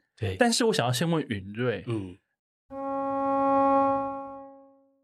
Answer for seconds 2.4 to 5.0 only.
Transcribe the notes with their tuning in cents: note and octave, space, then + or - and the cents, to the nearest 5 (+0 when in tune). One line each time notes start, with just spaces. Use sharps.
C#4 -20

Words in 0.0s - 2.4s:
对，但是我想要先问云瑞，嗯，